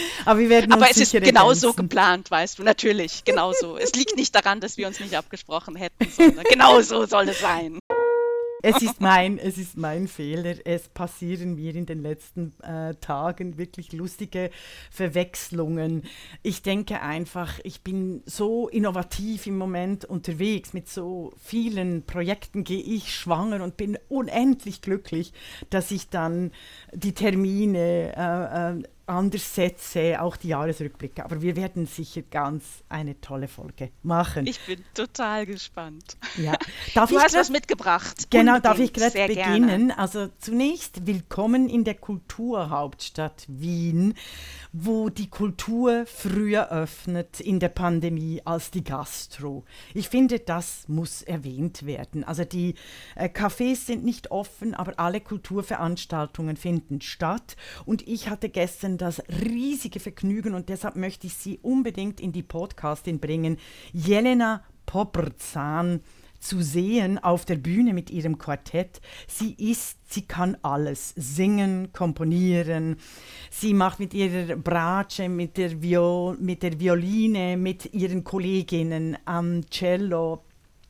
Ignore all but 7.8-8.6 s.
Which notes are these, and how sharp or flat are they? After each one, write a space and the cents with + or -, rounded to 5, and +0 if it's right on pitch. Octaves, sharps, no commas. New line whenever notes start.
A#4 +30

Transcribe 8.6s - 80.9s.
Es ist mein, es ist mein Fehler. Es passieren mir in den letzten äh, Tagen wirklich lustige Verwechslungen. Ich denke einfach, ich bin so innovativ im Moment unterwegs. Mit so vielen Projekten gehe ich schwanger und bin unendlich glücklich, dass ich dann die Termine äh, äh, anders setze, auch die Jahresrückblicke. Aber wir werden sicher ganz eine tolle Folge machen. Ich bin total gespannt. Ja. Darf du hast was mitgebracht. Genau, Unbedingt. darf ich gerade beginnen? Gerne. Also zunächst willkommen in der Kulturhauptstadt Wien, wo die Kultur früher öffnet in der Pandemie als die Gastro. Ich finde, das muss erwähnt werden. Also die äh, Cafés sind nicht offen, aber alle Kulturveranstaltungen finden statt. Und ich hatte gestern das riesige Vergnügen und deshalb möchte ich Sie unbedingt in die Podcastin bringen. Jelena Popperzahn zu sehen auf der Bühne mit ihrem Quartett. Sie ist, sie kann alles, singen, komponieren. Sie macht mit ihrer Bratsche, mit der, Viol, mit der Violine, mit ihren Kolleginnen am Cello